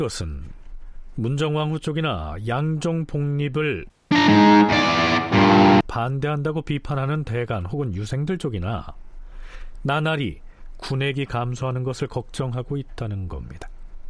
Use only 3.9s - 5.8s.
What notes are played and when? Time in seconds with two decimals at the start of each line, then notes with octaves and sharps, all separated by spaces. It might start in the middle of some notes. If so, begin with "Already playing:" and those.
4.12 D4 A#5
4.28 G#3 D#4
4.69 E2 D5
5.33 G2 A#2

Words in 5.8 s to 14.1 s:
반대한다고 비판하는 대간 혹은 유생들 쪽이나 나날이 군액이 감소하는 것을 걱정하고 있다는 겁니다.